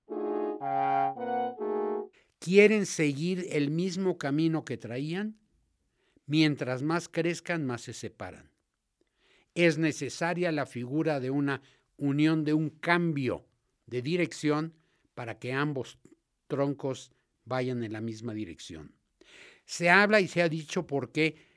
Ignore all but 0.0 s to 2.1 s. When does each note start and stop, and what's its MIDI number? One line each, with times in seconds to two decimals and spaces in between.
0.10 0.54 57
0.10 0.54 62
0.10 0.54 63
0.10 0.54 65
0.10 0.54 66
0.10 0.54 68
0.62 1.08 49
0.62 1.08 77
0.62 1.08 79
1.17 1.49 46
1.17 1.49 58
1.17 1.49 60
1.17 1.49 71
1.17 1.49 78
1.58 2.01 57
1.58 2.01 58
1.58 2.01 63
1.58 2.01 66
1.58 2.01 68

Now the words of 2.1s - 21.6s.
quieren seguir el mismo camino que traían, mientras más crezcan, más se separan. Es necesaria la figura de una unión, de un cambio de dirección para que ambos troncos vayan en la misma dirección. Se habla y se ha dicho por qué